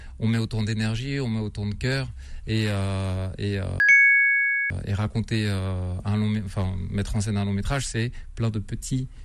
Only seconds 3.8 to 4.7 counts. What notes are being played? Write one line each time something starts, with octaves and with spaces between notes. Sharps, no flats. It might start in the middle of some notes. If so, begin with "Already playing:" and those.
Already playing: G#6
C#7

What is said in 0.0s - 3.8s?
on met autant d'énergie, on met autant de cœur et euh, et, euh,